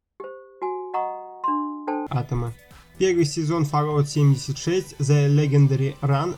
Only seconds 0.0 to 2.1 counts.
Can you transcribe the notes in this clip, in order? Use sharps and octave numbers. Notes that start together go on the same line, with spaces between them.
G4 C5
F#4 G#5
D#5 F#5 A#5 C#6 D#6
D4 C6
D4 A4 C5 G5 A5